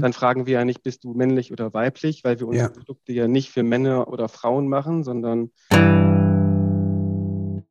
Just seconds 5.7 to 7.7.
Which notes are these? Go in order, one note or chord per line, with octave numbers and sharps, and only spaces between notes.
G2 E3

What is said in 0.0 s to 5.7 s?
dann fragen wir ja nicht, bist du männlich oder weiblich, weil wir unsere ja. Produkte ja nicht für Männer oder Frauen machen, sondern